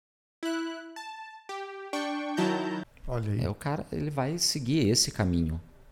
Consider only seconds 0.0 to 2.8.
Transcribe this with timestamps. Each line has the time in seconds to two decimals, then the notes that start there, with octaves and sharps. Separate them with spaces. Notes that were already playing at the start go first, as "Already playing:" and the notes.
0.43 E4 F#6
0.96 A5
1.49 G4
1.93 D4 G5 C#6
2.37 D#3 F#3 E4 A5 A#5 G6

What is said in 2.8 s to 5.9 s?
Olha aí. É, o cara ele vai seguir esse caminho.